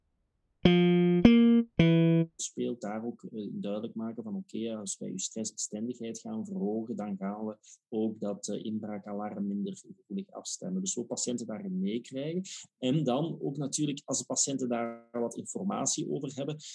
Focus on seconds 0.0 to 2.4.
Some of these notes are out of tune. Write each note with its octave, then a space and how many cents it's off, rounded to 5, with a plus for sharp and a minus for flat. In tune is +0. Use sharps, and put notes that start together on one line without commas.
F3 +15
A#3 +5
E3 +5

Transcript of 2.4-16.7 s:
speelt, daar ook uh, duidelijk maken van oké, als wij je stressbestendigheid gaan verhogen, dan gaan we ook dat inbraakalarm minder gevoelig afstemmen. Dus zo patiënten daarin meekrijgen. En dan ook natuurlijk, als de patiënten daar wat informatie over hebben,